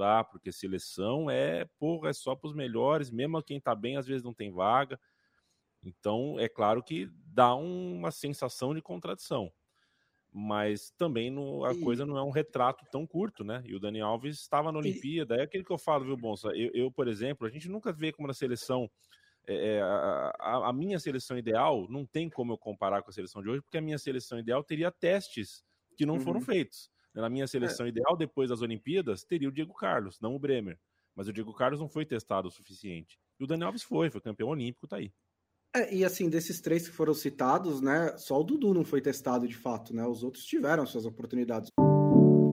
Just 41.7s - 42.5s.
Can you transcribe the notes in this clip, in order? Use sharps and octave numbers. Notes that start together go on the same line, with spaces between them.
D3 G3 D4
D3 F#3 A3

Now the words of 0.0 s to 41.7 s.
Ah, porque seleção é, porra, é só para os melhores, mesmo quem está bem às vezes não tem vaga. Então, é claro que dá uma sensação de contradição mas também no, a e... coisa não é um retrato tão curto, né? E o Dani Alves estava na Olimpíada, e... é aquele que eu falo, viu, Bonsa? Eu, eu, por exemplo, a gente nunca vê como na seleção. É, é a, a, minha seleção ideal não tem como eu comparar com a seleção de hoje, porque a minha seleção ideal teria testes que não uhum. foram feitos. Na minha seleção é. ideal, depois das Olimpíadas, teria o Diego Carlos, não o Bremer. Mas o Diego Carlos não foi testado o suficiente. E o Dani Alves foi, foi campeão olímpico, tá aí. É, e assim, desses três que foram citados, né, só o Dudu não foi testado de fato, né? Os outros tiveram suas oportunidades.